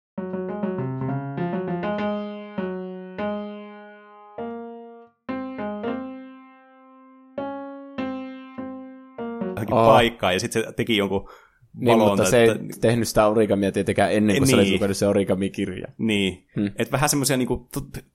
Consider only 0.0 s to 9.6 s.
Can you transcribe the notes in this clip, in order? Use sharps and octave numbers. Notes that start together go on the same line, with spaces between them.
F#3
F#3
G#3
F#3
C3
C3
C#3
F3
F#3
F3
G#3
G#3
F#3
G#3
A#3
C4
G#3
A#3
C4
C#4
C4
C4
A#3
F#3